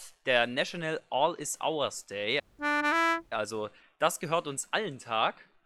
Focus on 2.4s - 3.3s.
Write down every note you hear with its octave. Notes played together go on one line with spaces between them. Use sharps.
D4
D4
E4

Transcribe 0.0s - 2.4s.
der National All Is Ours Day.